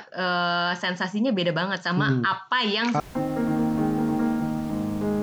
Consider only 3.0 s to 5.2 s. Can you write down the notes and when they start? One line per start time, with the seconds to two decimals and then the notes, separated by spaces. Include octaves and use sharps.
3.15 D#3 C4
3.36 A#3
3.47 D#3
3.56 A#3
3.77 D#3 G#3
3.98 A#3
4.09 D#3
4.19 A#3
4.40 D#3
4.70 G#2
5.01 G#3